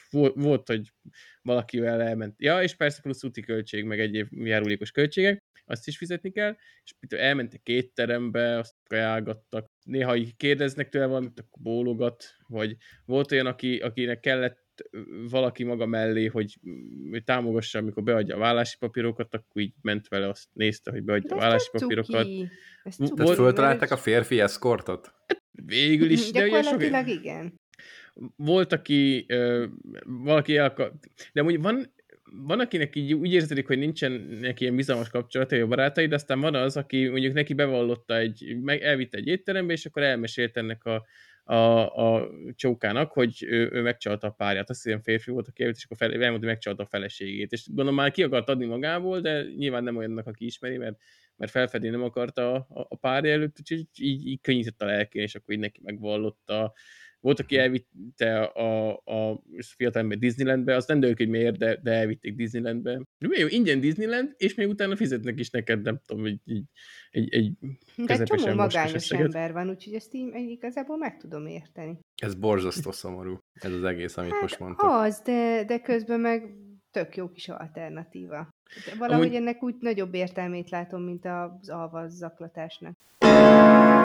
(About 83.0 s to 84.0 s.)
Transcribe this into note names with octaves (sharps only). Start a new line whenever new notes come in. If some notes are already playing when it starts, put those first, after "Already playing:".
D2 E3 C#4 F4 A4 D#5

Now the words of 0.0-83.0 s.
Volt, volt, hogy valakivel elment. Ja, és persze plusz úti költség, meg egyéb járulékos költségek, azt is fizetni kell, és elmentek kétterembe, azt kajálgattak. Néha kérdeznek tőle valamit, akkor bólogat, vagy volt olyan, aki, akinek kellett valaki maga mellé, hogy támogassa, amikor beadja a vállási papírokat, akkor így ment vele, azt nézte, hogy beadja a vállási papírokat. cuki. Tehát föltalálták a férfi eszkortot? Végül is, de ugye sok, Gyakorlatilag igen. volt, aki valaki elakar... De mondjuk van, van, akinek így úgy érződik, hogy nincsen neki ilyen bizalmas kapcsolatai a barátai, de aztán van az, aki mondjuk neki bevallotta egy, meg elvitte egy étterembe, és akkor elmesélt ennek a, a, a csókának, hogy ő, ő megcsalta a párját, azt hiszem férfi volt, aki és akkor fel, elmondta, hogy megcsalta a feleségét. És gondolom már ki akart adni magából, de nyilván nem olyannak, aki ismeri, mert, mert felfedni nem akarta a, a párja előtt, úgyhogy így, így könnyített a lelkén, és akkor így neki megvallotta volt, aki elvitte a, a fiatal ember Disneylandbe, azt nem dőlök, hogy miért, de, de elvitték Disneylandbe. De jó, ingyen Disneyland, és még utána fizetnek is neked, nem tudom, egy, egy, egy, egy De egy csomó magányos ember van, úgyhogy ezt így igazából meg tudom érteni. Ez borzasztó szomorú, ez az egész, amit hát most mondtuk. Az, de, de közben meg tök jó kis alternatíva. Valahogy Amúgy... ennek úgy nagyobb értelmét látom, mint az alvaz zaklatásnak.